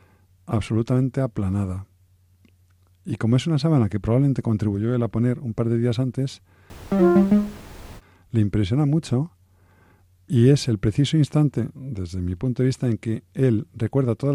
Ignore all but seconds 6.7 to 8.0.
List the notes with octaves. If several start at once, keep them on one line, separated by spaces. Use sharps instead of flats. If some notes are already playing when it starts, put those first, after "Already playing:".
G3
F#3 F4
G3
G#3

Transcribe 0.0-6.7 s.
absolutamente aplanada. Y como es una sábana que probablemente contribuyó él a poner un par de días antes,